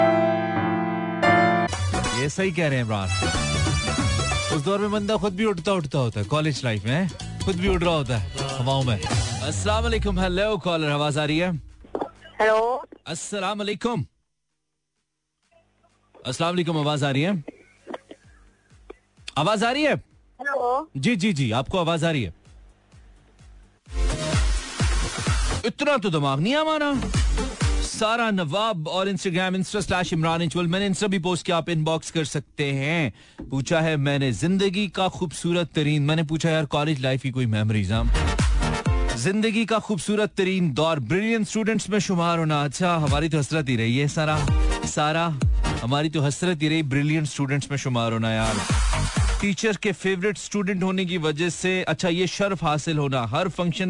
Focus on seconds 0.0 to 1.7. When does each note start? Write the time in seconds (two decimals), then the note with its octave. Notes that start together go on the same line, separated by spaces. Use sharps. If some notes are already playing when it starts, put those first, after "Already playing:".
Already playing: A2 F3 E5 G5
0.56 A2 F3
1.23 A2 F3 D5 F5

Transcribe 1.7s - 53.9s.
ये सही कह रहे हैं इमरान उस दौर में बंदा खुद भी उठता उठता होता है कॉलेज लाइफ में खुद भी उठ रहा होता है हवाओं में। अस्सलाम वालेकुम हेलो कॉलर आवाज़ आ रही है? हेलो अस्सलाम वालेकुम अस्सलाम वालेकुम आवाज़ आ रही है? आवाज़ आ रही है? हेलो जी जी जी आपको आवाज़ आ रही है। इतना तो दिमाग नहीं हमारा। सारा नवाब और इंस्टाग्राम इंस्टा स्लैश इमरान इंचवल मैंने इंस्टा भी पोस्ट किया आप इनबॉक्स कर सकते हैं। पूछा है, मैंने ज़िंदगी का खूबसूरत तरीन मैंने पूछा, यार कॉलेज लाइफ की कोई मेमोरीज हम ज़िंदगी का खूबसूरत तरीन दौर ब्रिलियंट स्टूडेंट्स में शुमार होना। अच्छा हमारी तो हसरत ही रही है, सारा सारा, हमारी तो हसरत ही रही ब्रिलियंट स्टूडेंट्स में शुमार होना, यार। टीचर के फेवरेट स्टूडेंट होने की वजह से अच्छा ये शर्फ हासिल होना, हर फ़ंक्शन